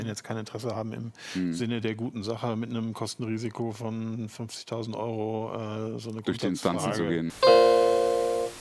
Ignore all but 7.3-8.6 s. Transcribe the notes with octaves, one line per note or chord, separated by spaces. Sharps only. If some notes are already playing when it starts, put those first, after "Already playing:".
A#2 C5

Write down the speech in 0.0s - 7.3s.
werden jetzt kein Interesse haben im mhm. Sinne der guten Sache mit einem Kostenrisiko von 50.000 Euro äh, so eine Durch die Instanzen zu gehen.